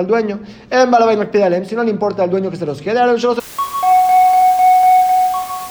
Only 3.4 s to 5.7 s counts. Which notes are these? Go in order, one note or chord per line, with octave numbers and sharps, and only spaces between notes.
C#6
F#5
F#5
F#5
F#5
F#5
F#5
C#6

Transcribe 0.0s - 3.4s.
al dueño. En balabait makpidalem, si no le importa al dueño que se los quede, Arush se